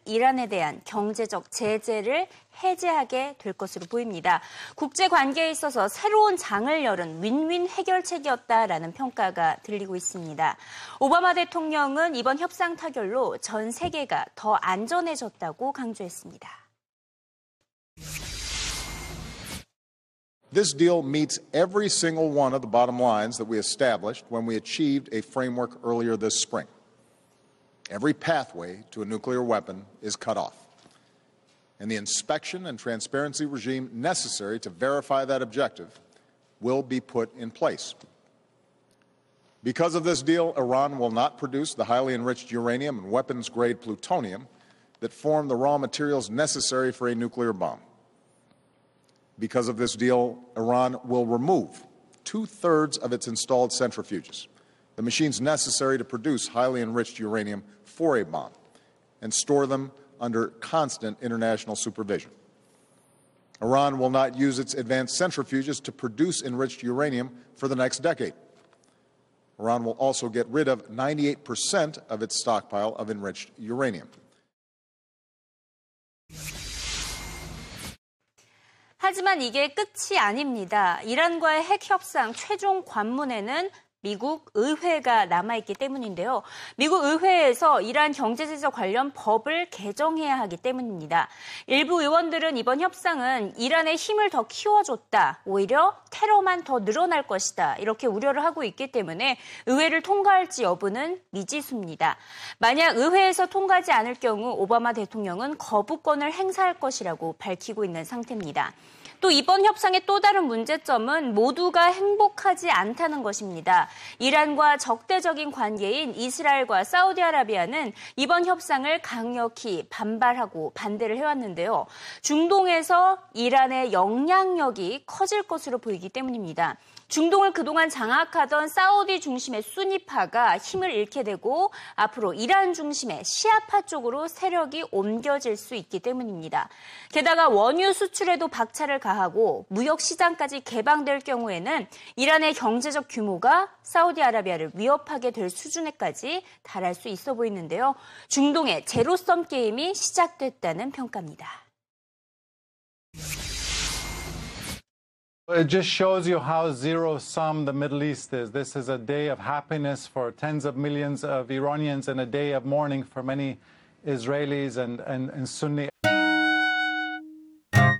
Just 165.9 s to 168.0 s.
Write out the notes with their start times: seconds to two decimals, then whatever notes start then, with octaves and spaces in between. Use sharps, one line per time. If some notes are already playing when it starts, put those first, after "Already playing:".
166.04 D#4 F#5
167.73 G#2 C3 F5 A#6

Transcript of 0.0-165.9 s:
이란에 대한 경제적 제재를 해제하게 될 것으로 보입니다. 국제 관계에 있어서 새로운 장을 열은 윈윈 해결책이었다라는 평가가 들리고 있습니다. 오바마 대통령은 이번 협상 타결로 전 세계가 더 안전해졌다고 강조했습니다. This deal meets every single one of the bottom lines that we established when we achieved a framework earlier this spring. Every pathway to a nuclear weapon is cut off. And the inspection and transparency regime necessary to verify that objective will be put in place. Because of this deal, Iran will not produce the highly enriched uranium and weapons grade plutonium that form the raw materials necessary for a nuclear bomb. Because of this deal, Iran will remove two thirds of its installed centrifuges, the machines necessary to produce highly enriched uranium for a bomb, and store them under constant international supervision. Iran will not use its advanced centrifuges to produce enriched uranium for the next decade. Iran will also get rid of 98% of its stockpile of enriched uranium. 하지만 이게 끝이 아닙니다. 이란과의 핵 협상 최종 관문에는 미국 의회가 남아있기 때문인데요. 미국 의회에서 이란 경제제재 관련 법을 개정해야 하기 때문입니다. 일부 의원들은 이번 협상은 이란의 힘을 더 키워줬다. 오히려 테러만 더 늘어날 것이다. 이렇게 우려를 하고 있기 때문에 의회를 통과할지 여부는 미지수입니다. 만약 의회에서 통과하지 않을 경우 오바마 대통령은 거부권을 행사할 것이라고 밝히고 있는 상태입니다. 또 이번 협상의 또 다른 문제점은 모두가 행복하지 않다는 것입니다. 이란과 적대적인 관계인 이스라엘과 사우디아라비아는 이번 협상을 강력히 반발하고 반대를 해왔는데요. 중동에서 이란의 영향력이 커질 것으로 보이기 때문입니다. 중동을 그동안 장악하던 사우디 중심의 수니파가 힘을 잃게 되고 앞으로 이란 중심의 시아파 쪽으로 세력이 옮겨질 수 있기 때문입니다. 게다가 원유 수출에도 박차를 가하고 무역 시장까지 개방될 경우에는 이란의 경제적 규모가 사우디아라비아를 위협하게 될 수준에까지 달할 수 있어 보이는데요. 중동의 제로섬 게임이 시작됐다는 평가입니다. It just shows you how zero sum the Middle East is. This is a day of happiness for tens of millions of Iranians and a day of mourning for many Israelis and, and, and Sunni